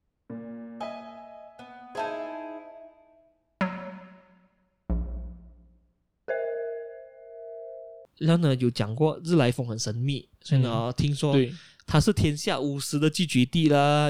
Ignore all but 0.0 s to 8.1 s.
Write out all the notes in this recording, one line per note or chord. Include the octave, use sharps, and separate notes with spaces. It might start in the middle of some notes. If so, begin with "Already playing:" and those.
A#2
D#5 E5 G#5
B3
D#4 E4 G#4 C5 A5
F#3
A#1
A#4 C5 E5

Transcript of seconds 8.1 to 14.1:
然后呢，有讲过日来峰很神秘，所以呢，嗯、听说它是天下巫师的聚集地啦。